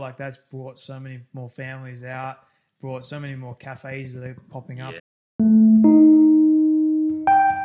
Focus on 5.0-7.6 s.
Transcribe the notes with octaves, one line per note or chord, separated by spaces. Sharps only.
A3
D#4
G5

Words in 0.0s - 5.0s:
Like that's brought so many more families out, brought so many more cafes that are popping up Yeah.